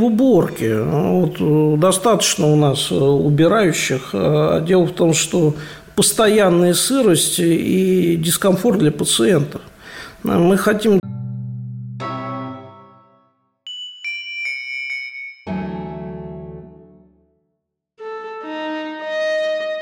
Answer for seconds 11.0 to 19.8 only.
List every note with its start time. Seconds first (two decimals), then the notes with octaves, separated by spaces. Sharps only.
11.03 G#2 B2 G3
12.00 C3 E4 C#5 E5
13.67 F#7
14.04 D7
14.45 C#7
14.90 C#7
15.47 D2 E3 F#3 A3 G#5
18.00 A4
18.43 D#4
19.04 D#5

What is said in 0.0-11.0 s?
уборке. Вот э, достаточно у нас э, убирающих. А дело в том, что постоянная сырость и дискомфорт для пациентов. Мы хотим